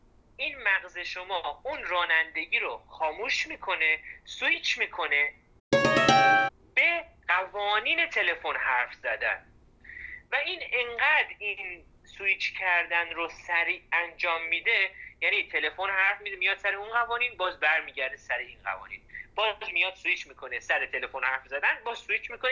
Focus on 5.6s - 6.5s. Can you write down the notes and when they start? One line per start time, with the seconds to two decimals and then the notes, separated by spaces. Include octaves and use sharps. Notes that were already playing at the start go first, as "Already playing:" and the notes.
5.73 C#5
5.85 D#5
5.96 E5
6.08 G5